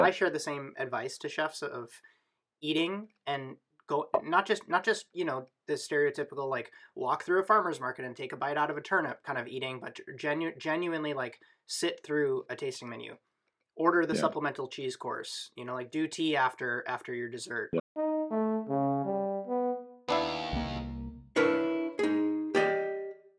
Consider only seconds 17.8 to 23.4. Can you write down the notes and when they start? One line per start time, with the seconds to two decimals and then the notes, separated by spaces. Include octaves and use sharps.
17.96 D#4
18.31 A3
18.69 C#3
19.05 G3
19.47 B3
20.09 D#2 B3 D4 E4
20.53 C2 A#3
21.36 D4 E4 A#4 B4 C#5
21.99 D#4 G#4
22.55 G4 D5 D#5